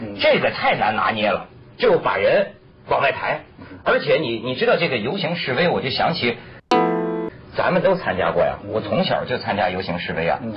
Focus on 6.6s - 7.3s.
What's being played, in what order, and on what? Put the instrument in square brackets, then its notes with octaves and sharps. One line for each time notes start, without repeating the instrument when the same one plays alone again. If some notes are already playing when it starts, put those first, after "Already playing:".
[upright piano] F3 A3 E4 [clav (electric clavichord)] B3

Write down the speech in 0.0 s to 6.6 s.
这个太难拿捏了，就把人往外抬，而且你你知道这个游行示威，我就想起。